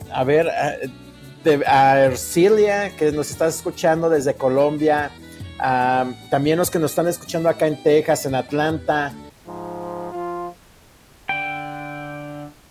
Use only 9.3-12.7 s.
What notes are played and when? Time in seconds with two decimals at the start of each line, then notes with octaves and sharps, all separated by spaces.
9.45 G#2 F3
10.11 F3 F4
11.29 D3 G5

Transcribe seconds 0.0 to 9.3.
ver, a Ercilia, que nos está escuchando desde Colombia, también los que nos están escuchando acá en Texas, en Atlanta,